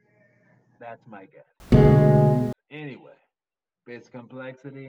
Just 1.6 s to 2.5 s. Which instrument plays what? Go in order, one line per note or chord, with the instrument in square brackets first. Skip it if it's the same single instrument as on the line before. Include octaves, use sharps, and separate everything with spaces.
[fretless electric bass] B2 G#3 [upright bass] D3 A3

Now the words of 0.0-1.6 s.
that's my guess.